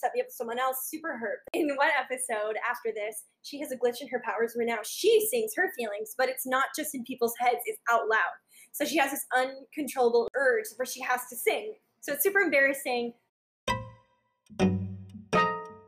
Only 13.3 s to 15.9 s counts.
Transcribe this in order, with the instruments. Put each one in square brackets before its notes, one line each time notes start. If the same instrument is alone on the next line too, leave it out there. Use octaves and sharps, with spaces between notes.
[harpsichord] C5 B5
G2 F#3
[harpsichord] F3 [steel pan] A4 D#5 A#5